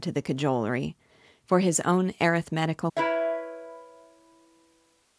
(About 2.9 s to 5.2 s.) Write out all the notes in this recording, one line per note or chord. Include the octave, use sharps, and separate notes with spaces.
E4 A#4 B4 C#5 E5